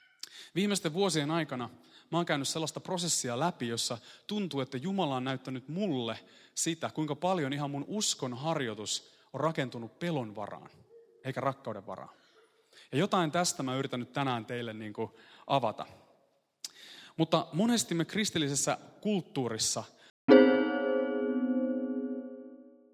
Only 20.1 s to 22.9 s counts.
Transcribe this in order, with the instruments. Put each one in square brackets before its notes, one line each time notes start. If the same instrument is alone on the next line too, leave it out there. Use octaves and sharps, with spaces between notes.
[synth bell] B3 C4 D#4 G#4 C5 C#5